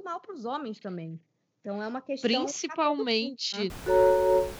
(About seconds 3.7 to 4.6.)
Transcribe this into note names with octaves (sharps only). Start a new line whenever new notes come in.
F#4 A4 C#5 A#5